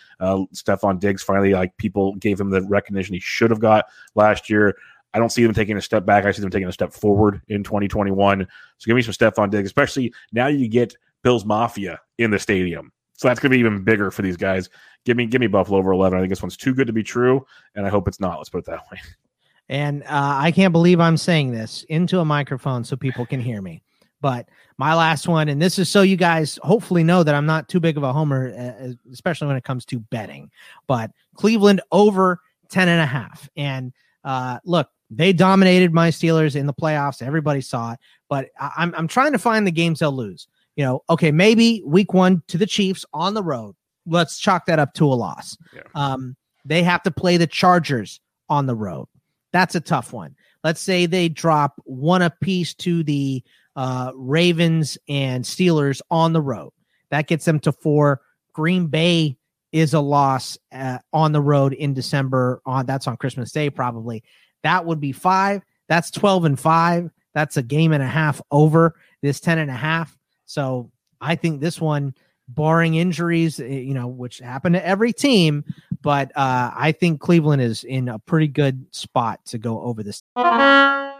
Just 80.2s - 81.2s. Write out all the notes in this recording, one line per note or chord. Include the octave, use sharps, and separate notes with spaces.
B3
F4
A#3
C#4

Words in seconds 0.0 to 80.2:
Uh, Stefon Diggs finally, like people gave him the recognition he should have got last year. I don't see them taking a step back. I see them taking a step forward in 2021. So give me some Stefon Diggs, especially now you get Bills Mafia in the stadium. So that's going to be even bigger for these guys. Give me, give me Buffalo over 11. I think this one's too good to be true, and I hope it's not. Let's put it that way. And uh, I can't believe I'm saying this into a microphone so people can hear me. But my last one, and this is so you guys hopefully know that I'm not too big of a homer, uh, especially when it comes to betting. But Cleveland over 10 and a half. And uh, look, they dominated my Steelers in the playoffs. Everybody saw it. But I- I'm, I'm trying to find the games they'll lose. You know, okay, maybe week one to the Chiefs on the road. Let's chalk that up to a loss. Yeah. Um, they have to play the Chargers on the road. That's a tough one. Let's say they drop one apiece to the uh, Ravens and Steelers on the road. That gets them to four. Green Bay is a loss uh, on the road in December. On that's on Christmas Day, probably. That would be five. That's 12 and five. That's a game and a half over this 10 and a half. So I think this one, barring injuries, eh, you know, which happen to every team, but uh, I think Cleveland is in a pretty good spot to go over this